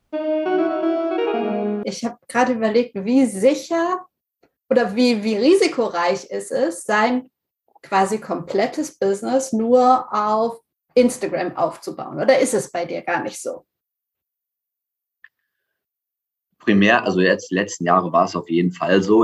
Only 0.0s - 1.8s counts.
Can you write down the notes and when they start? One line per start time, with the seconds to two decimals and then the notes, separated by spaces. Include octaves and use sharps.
0.13 D#4
0.46 F#4
0.58 E4
0.70 D#4
0.83 E4
1.11 F#4
1.18 A#4
1.27 G#4
1.34 A#3
1.43 G#3